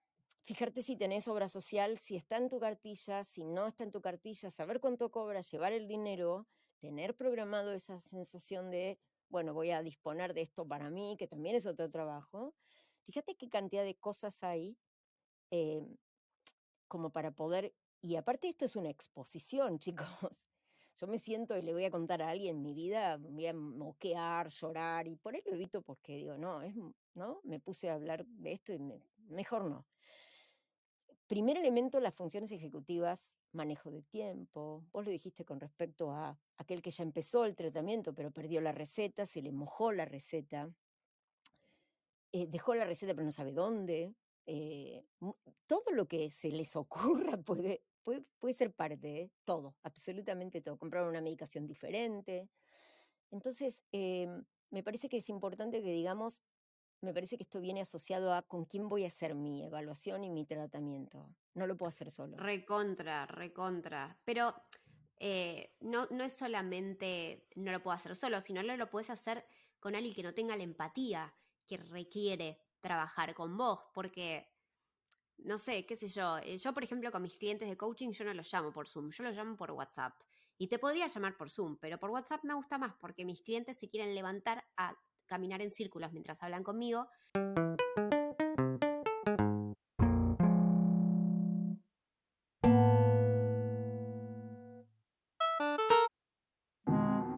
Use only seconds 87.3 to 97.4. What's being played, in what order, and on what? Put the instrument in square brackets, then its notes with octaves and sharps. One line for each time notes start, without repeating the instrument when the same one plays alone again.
[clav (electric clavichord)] G3
E3
B4
G#3
D4
D#4
C3
D4
A4
G#3
G#2
[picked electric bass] A#1 F2 A#3
F3 G#3
[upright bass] A2 [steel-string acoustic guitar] A#3 B3 A5
[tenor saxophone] E5
D4
A4
[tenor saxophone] A4 [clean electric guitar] A#4
[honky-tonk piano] F2 B2 D#3 [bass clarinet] G#3